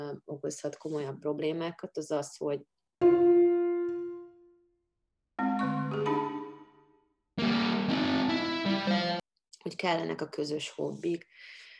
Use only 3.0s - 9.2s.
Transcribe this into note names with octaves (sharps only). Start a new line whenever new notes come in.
F4
G#3 C4
D3 A3 C#6
G4 G#4
D4 D#4 G4 A5 B5
G3 A#3
C4 D#4
E4
G3
C5 F5